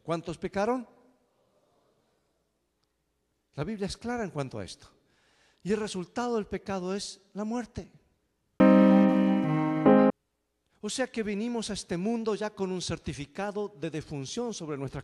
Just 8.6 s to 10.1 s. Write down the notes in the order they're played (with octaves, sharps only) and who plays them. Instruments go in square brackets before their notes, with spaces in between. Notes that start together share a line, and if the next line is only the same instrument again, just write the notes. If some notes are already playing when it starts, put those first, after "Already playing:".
Already playing: [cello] G3 [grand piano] C4 D#4
[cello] G3
D#3
[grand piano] G#3 C4